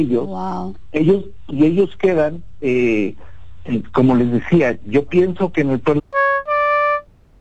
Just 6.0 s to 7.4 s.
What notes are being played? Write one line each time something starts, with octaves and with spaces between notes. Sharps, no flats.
C#5
D5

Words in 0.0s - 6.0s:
ellos. Wow. Ellos y ellos quedan, eh, como les decía, yo pienso que en el peor